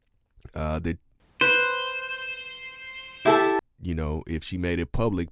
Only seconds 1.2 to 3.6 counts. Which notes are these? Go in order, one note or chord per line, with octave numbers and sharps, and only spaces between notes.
B4 C5
E4 G4 A4 E5 A5